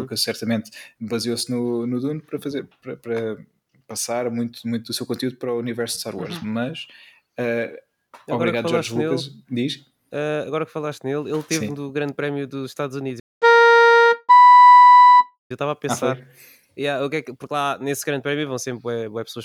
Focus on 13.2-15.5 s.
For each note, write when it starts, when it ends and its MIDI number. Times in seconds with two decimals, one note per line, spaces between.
13.43 14.12 70
14.29 15.20 83